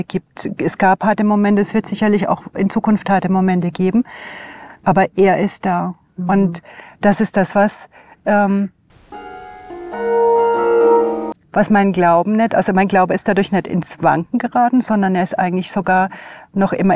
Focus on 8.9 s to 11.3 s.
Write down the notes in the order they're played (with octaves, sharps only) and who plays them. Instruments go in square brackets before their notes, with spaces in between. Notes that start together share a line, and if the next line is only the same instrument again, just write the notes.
[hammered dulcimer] G#4 F5 F#5
F4
G#3 F4 A#4 F#5
G#4 C#5 F5 F#5
A#2 F3 C#5 E5
A2 D#4 D#5 G5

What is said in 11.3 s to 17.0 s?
was mein Glauben nicht, also mein Glaube ist dadurch nicht ins Wanken geraten, sondern er ist eigentlich sogar noch immer